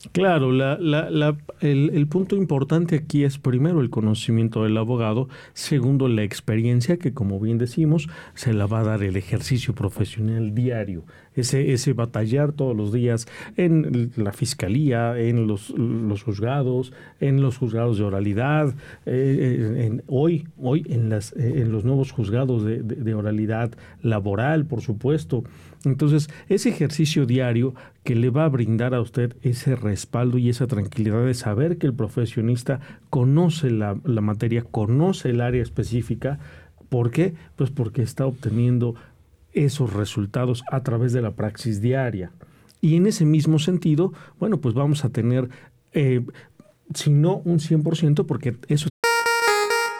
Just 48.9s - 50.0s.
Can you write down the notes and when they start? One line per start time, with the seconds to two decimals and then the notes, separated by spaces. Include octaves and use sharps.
49.04 A#4
49.26 A#4
49.43 A#4
49.48 G#4
49.70 A#4